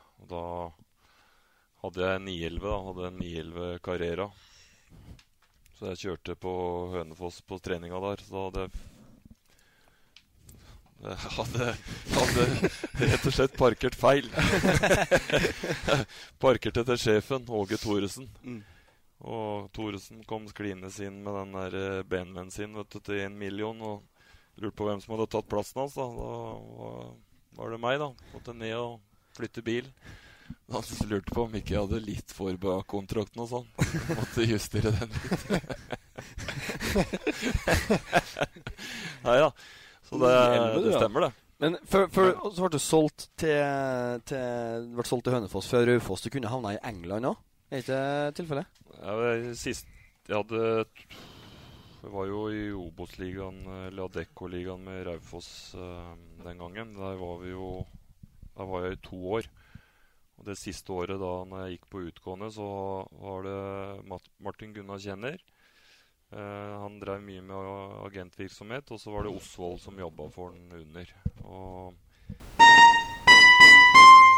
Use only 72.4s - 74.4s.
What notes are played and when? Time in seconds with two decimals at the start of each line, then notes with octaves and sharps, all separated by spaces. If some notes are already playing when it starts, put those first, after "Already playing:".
72.60 A#5
73.28 B5
73.60 B5
73.95 C6